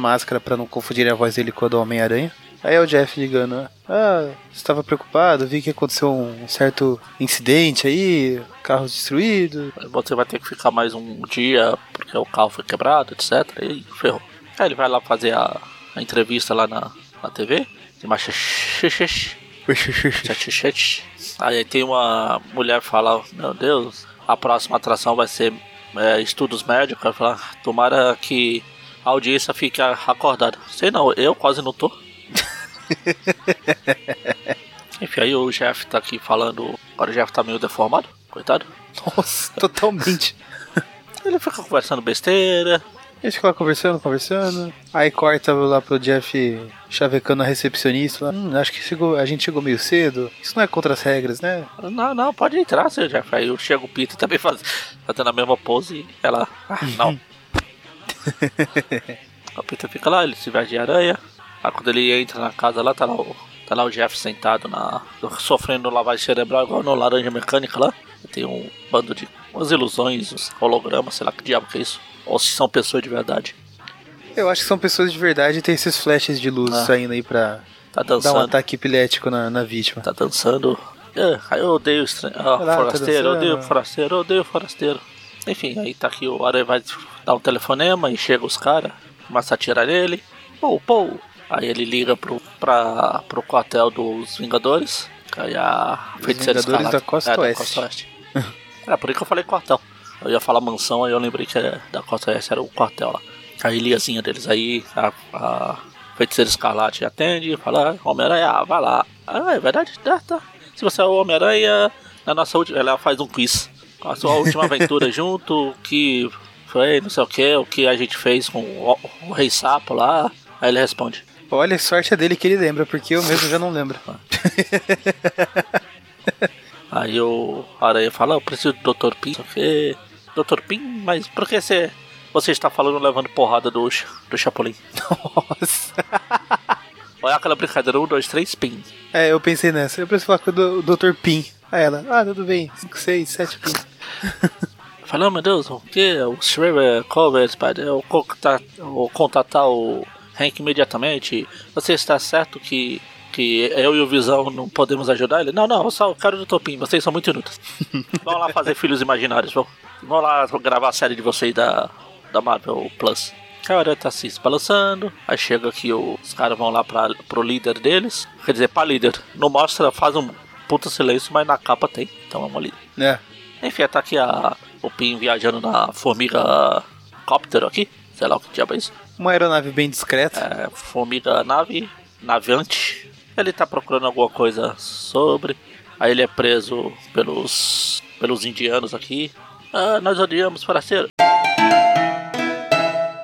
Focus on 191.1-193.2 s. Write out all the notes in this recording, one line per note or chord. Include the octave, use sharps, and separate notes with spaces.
F3 F5
G5
A3 E4
F5
E3
B3 E4
E3 E5